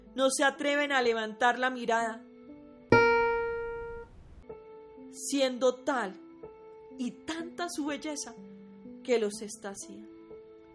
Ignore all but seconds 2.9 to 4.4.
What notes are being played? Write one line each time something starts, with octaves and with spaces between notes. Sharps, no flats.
A#4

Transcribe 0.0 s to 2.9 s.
no se atreven a levantar la mirada,